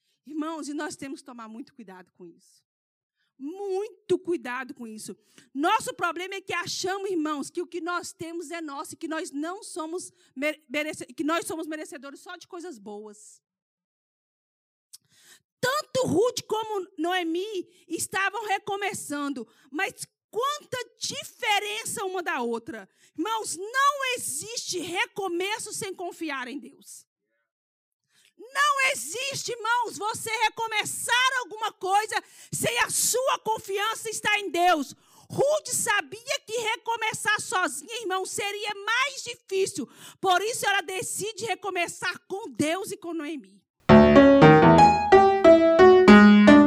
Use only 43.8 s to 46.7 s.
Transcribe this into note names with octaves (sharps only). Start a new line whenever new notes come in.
D2
C#4
D#3
E2
G#5
G4
E4
F#4
G#3
D4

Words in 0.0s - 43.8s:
Irmãos, e nós temos que tomar muito cuidado com isso. Muito cuidado com isso. Nosso problema é que achamos, irmãos, que o que nós temos é nosso e que nós não somos que nós somos merecedores só de coisas boas. Tanto Ruth como Noemi estavam recomeçando, mas quanta diferença uma da outra. Irmãos, não existe recomeço sem confiar em Deus. Não existe, irmãos, você recomeçar alguma coisa sem a sua confiança estar em Deus. Ruth sabia que recomeçar sozinha, irmão, seria mais difícil. Por isso ela decide recomeçar com Deus e com Noemi.